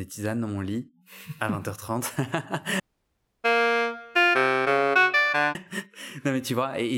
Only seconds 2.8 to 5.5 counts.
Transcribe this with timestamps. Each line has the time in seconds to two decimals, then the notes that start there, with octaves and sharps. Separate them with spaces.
3.45 A#3
4.16 F4
4.35 C3
4.67 C#3
4.96 F#4
5.14 D5
5.34 D3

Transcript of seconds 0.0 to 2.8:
tisanes dans mon lit, à 20h30.